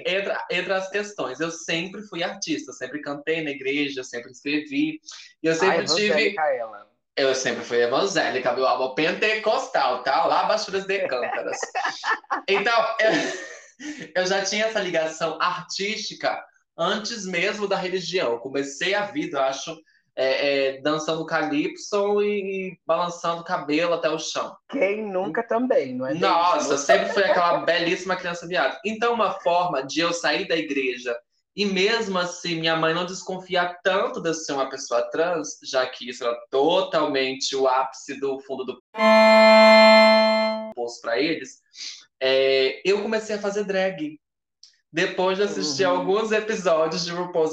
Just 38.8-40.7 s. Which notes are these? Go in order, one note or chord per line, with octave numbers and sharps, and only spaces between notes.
A3 C6